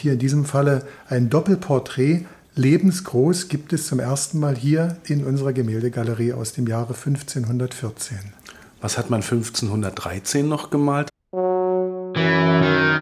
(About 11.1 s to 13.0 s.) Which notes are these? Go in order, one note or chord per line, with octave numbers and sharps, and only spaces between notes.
F#3
F#2 E3
D#3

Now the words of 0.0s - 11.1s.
hier in diesem Falle ein Doppelporträt lebensgroß gibt es zum ersten Mal hier in unserer Gemäldegalerie aus dem Jahre 1514. Was hat man 1513 noch gemalt?